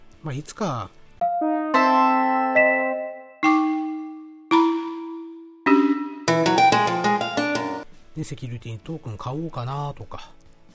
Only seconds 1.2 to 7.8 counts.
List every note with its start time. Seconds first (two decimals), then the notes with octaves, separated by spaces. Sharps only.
1.21 F5
1.41 D#4
1.74 C4 A4 C5 E5 C6
2.55 D#5 B6 E7
3.43 D#4 G5 D6
4.51 E4 A#5 B5
5.66 C#4 D4 F#4 G4
6.28 E3
6.46 F#3
6.58 G5
6.72 G#3
6.87 F3
7.04 G#3
7.21 F5
7.37 D4
7.55 F#2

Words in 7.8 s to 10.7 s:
ね、セキュリティトークン買おうかなとか、